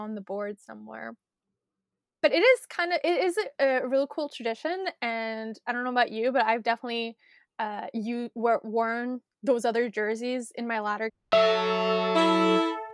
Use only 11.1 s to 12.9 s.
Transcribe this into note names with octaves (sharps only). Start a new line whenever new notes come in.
F#3 A4 E5
E4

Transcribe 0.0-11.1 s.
on the board somewhere. But it is kind of, it is a, a really cool tradition. And I don't know about you, but I've definitely uh, you were worn those other jerseys in my ladder